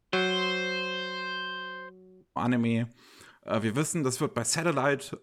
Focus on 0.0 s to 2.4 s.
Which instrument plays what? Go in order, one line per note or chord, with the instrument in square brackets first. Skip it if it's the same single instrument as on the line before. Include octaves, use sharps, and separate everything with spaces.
[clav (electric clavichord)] F#3 [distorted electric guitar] C5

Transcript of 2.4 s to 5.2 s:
Anime. Äh, wir wissen, das wird bei Satellite